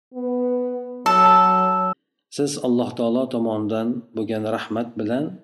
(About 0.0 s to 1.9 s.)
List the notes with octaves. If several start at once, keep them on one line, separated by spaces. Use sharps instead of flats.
B3
F#3 A4 E6